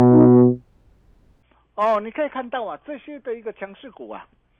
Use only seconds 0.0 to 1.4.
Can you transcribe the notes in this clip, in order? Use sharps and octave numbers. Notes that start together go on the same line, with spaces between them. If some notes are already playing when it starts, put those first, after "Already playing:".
Already playing: B2
D#4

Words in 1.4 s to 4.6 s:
哦，你可以看到啊，这些的一个强势股啊，